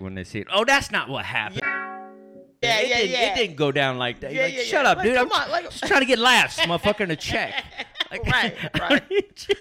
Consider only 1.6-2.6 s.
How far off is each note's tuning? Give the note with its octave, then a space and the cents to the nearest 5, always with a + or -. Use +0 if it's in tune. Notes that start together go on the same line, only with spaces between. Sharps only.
G#3 +40 C#4 +0 F#4 +45